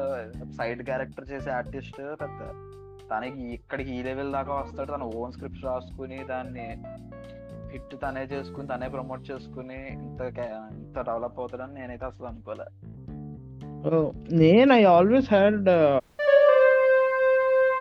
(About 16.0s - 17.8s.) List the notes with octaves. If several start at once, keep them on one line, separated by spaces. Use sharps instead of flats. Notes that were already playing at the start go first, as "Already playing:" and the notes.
D5
C#5
D5
C5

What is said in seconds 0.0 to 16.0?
సైడ్ క్యారెక్టర్ చేసే ఆర్టిస్ట్ పెద్ద. తనకి ఇక్కడికి ఈ లెవెల్ దాకా వస్తాడు. తన ఓన్ స్క్రిప్ట్స్ రాసుకుని దాన్ని హిట్ తనే చేసుకుని తనే ప్రమోట్ చేసుకుని ఇంత ఇంత డెవలప్ అవుతాడని నేనైతే అసలు అనుకోలే. నేను I always had